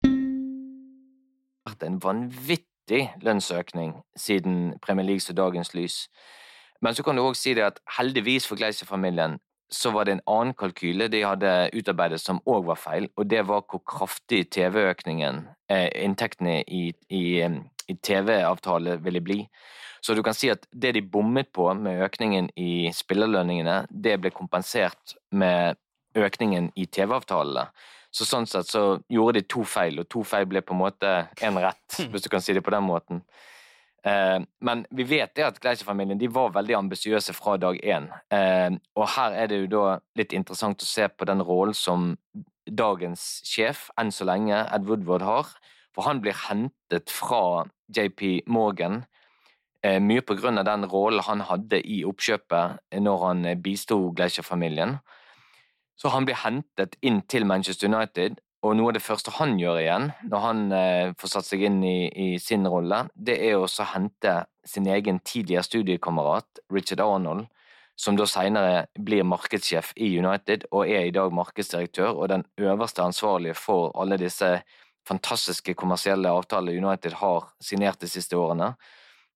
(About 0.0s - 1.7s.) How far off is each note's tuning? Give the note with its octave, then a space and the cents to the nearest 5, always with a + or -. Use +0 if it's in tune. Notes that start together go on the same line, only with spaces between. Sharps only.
C4 +20